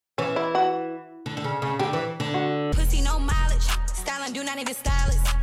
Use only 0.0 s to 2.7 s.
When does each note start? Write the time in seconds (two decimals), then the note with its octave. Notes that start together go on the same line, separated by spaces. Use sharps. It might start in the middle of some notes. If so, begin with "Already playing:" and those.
0.18 E3 C#4
0.36 E4
0.55 F#4
1.26 D3
1.37 D3
1.44 C#3
1.62 C#3
1.79 D3 G4
1.93 E3
2.20 D3
2.34 F#4